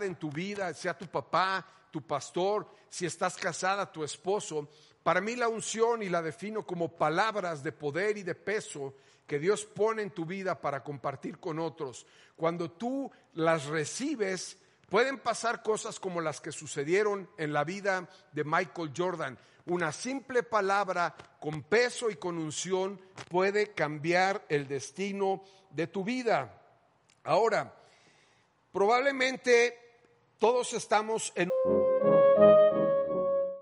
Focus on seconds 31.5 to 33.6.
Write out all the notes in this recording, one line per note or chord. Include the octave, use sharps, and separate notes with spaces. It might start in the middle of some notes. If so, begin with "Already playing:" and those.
Already playing: C5
F#2 C#3 G#3
D#2 C#3 E3 G#3 C#5
G#2 E3 G#3 D#5
D#2 C#3 E3 G#3 C#5
D#2 C#3 F#3 C#5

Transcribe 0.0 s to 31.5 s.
en tu vida, sea tu papá, tu pastor, si estás casada, tu esposo, para mí la unción y la defino como palabras de poder y de peso que Dios pone en tu vida para compartir con otros. Cuando tú las recibes, Pueden pasar cosas como las que sucedieron en la vida de Michael Jordan. Una simple palabra con peso y con unción puede cambiar el destino de tu vida. Ahora, probablemente todos estamos en